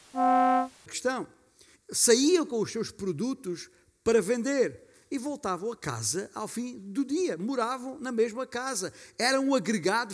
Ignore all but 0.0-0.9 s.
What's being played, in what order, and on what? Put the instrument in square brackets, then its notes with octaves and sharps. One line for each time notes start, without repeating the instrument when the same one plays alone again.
[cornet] C4 [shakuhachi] F#5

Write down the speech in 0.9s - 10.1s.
questão. Saíam com os seus produtos para vender. E voltavam a casa ao fim do dia. Moravam na mesma casa. Era um agregado